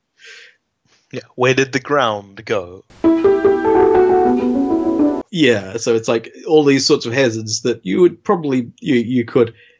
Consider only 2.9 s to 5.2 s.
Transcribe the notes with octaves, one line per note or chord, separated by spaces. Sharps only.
E4
G4
G4
A4
F#4
G4
F#4
F#4
B3
B3
C#4
E4
E4
D4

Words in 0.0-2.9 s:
Yeah. Where did the ground go?